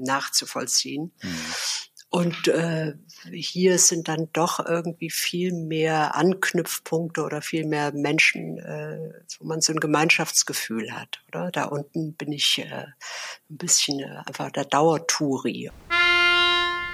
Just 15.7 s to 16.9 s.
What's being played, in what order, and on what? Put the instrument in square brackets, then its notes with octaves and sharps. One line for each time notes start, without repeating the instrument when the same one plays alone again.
[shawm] F4